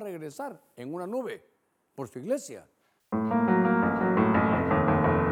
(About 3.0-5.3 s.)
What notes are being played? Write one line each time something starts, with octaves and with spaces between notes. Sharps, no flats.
A2
A#3
F#3
A#3
A1
F#3
A2
A1
F1
D#2
D#2
F1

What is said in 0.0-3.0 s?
a regresar en una nube por su iglesia.